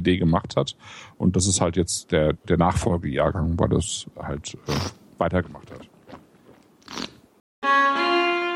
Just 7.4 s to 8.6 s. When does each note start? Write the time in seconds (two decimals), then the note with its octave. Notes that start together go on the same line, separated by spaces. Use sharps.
7.63 C#4
7.94 F4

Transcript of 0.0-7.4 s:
Idee gemacht hat. Und das ist halt jetzt der, der Nachfolgejahrgang, weil das halt äh, weitergemacht hat.